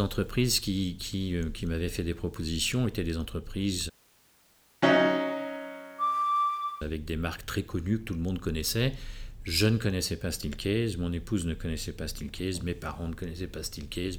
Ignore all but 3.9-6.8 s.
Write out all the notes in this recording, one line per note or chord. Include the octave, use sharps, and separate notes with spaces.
F#3 C#4 D#4
D6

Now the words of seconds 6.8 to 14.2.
avec des marques très connues que tout le monde connaissait. Je ne connaissais pas Steelcase, mon épouse ne connaissait pas Steelcase, mes parents ne connaissaient pas Steelcase,